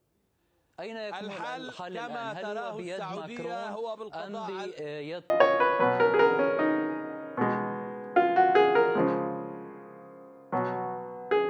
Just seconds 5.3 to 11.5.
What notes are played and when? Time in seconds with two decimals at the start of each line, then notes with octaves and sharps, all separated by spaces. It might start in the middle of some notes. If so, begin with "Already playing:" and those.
Already playing: F4 D#5
5.40 C#5
5.60 B4
5.79 B2 F#3 B4
6.00 A#4
6.14 G#4
6.19 A#4
6.39 C#4
6.59 D#4
7.37 B2 G#3
8.16 F4
8.36 F#4
8.55 G#4
8.75 A#4
8.95 C#3 F3 G#3
10.52 B2 F#3
11.31 G#4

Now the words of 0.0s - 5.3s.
أين يكمن الحل, الحل كما الآن؟ هل تراه هو بيد السعودية هو بالقضاء أم بيد